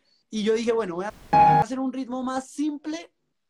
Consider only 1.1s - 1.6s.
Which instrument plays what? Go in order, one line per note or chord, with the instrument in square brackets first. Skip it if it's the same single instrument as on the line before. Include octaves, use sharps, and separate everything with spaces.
[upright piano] D#3 G#5